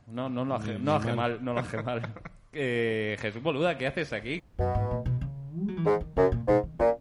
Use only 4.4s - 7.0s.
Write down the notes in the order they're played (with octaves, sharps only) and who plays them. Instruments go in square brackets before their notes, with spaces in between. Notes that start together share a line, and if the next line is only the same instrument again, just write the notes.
[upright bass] F#2 [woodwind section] B2
[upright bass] G#2
A#2
B2
C#3
G#3
F#3
E3
[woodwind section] G#2 [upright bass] D#3
[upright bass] D#3
[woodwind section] F#2 [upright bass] C#3
[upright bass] A#2
[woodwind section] G#2 [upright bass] B2
[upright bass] D#3
[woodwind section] A#2 [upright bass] C#4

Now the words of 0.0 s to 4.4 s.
No, no lo hace, no hace mal. mal, no lo hace mal. Eh, Jesús Boluda, ¿qué haces aquí?